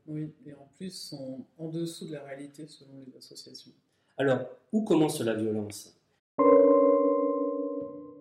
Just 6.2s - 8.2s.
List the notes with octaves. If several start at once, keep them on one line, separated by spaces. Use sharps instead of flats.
C#4 D4 A#4 B4 C#5 C6